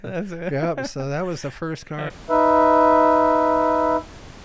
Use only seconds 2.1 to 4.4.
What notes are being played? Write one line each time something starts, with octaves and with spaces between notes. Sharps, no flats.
D#4 B4 E5